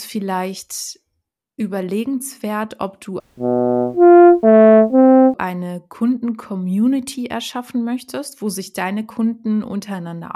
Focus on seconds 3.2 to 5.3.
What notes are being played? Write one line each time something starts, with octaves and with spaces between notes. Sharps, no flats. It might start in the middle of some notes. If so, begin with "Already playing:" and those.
B2
F4
A3
C4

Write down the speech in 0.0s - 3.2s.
vielleicht überlegenswert, ob du